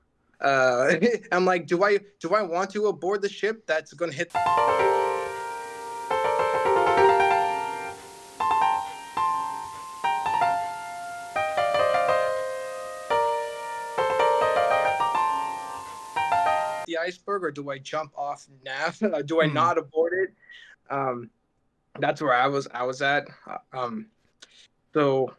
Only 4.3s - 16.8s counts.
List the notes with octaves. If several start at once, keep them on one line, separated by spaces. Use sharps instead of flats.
F5 A5
A5 C6
A#4 D5
A4 C5
G4 A#4
A4 C5
A#4 D5
A4 C5
A4 C5
G4 A#4
F4 A4
F4 A4
G4 A#4
A#5
F5 A5
G5 A#5
F5 A5
A5 C6
A5 C6
G5 A#5
A5 C6
G5 A#5
A5
A#5
F5 A5
D#5 G5
D5 F5
D5
C5 D#5
D5 F5
C5 D#5
A#4 D5
A4 C5
C5
A#4 D5
C5 D#5
D5 F5
D#5 G5
G5 A#5
A#5 D6
A5 C6
G5 A#5
F5 A5
D#5 G5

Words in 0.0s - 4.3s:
uh, I'm like, do I do I want to aboard the ship that's going to hit